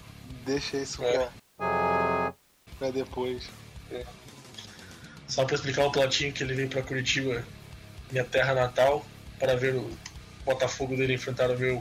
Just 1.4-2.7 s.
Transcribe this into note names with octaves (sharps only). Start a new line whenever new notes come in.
F2 C3 F#3 G#4 G#5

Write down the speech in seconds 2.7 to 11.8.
pra depois. Só para explicar o Platinho que ele veio para Curitiba, minha terra natal, para ver o Botafogo dele enfrentar o meu